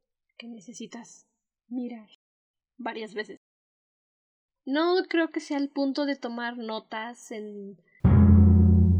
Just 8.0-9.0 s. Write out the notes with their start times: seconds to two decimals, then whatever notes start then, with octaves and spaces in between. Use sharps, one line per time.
8.04 F2 F#3 G#3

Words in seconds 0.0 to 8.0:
que necesitas mirar varias veces. No creo que sea el punto de tomar notas en